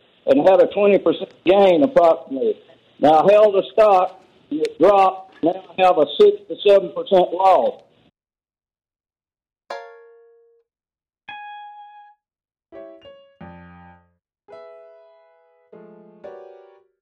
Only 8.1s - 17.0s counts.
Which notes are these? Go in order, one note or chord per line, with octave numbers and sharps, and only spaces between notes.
A#4 C#5 F5 A5
G#5
E4 G4 C#5 E5
C#5 F7
F2 D5
G#4 B4 E5
F3 G#3 A3
F#4 G4 A#4 B4 C#5 D5